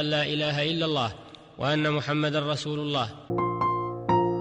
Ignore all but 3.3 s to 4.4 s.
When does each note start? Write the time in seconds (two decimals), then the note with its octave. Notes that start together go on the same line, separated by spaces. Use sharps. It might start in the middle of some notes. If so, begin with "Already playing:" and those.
Already playing: A#1 A#2
3.38 C6
3.61 C6
4.09 A#1 A#2 A#5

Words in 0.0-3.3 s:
أن لا إله إلا الله وأن محمدا رسول الله